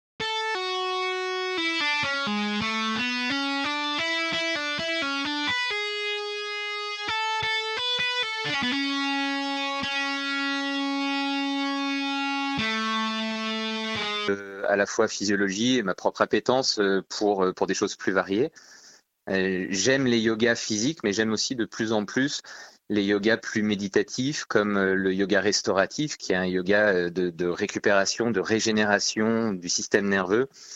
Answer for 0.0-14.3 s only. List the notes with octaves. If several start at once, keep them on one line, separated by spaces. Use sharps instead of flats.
A4
F#4
E4
D4
C#4
G#3
A3
B3
C#4
D4
E4
E4
D4
E4
C#4
D4
B4
G#4
A4
A4
B4
B4
A4
D4
C#4
B3
C#4
C#4
A3
G#3